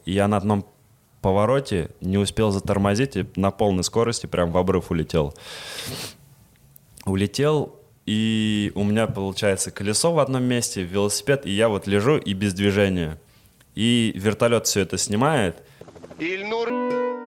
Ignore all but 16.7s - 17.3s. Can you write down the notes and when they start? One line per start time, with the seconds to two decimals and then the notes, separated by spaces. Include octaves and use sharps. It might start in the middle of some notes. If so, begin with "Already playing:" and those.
Already playing: B3 D4 B4
16.90 A#4